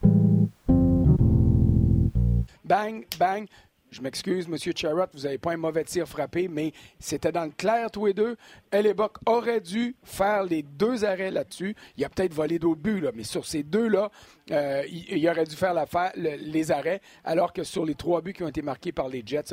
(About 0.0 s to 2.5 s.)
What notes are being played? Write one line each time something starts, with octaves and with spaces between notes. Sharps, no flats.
A2 E3 G3 G#3
G1 F2 C4
D2 C3 D#3 F#3
E1 C#2 A2 C3
A#1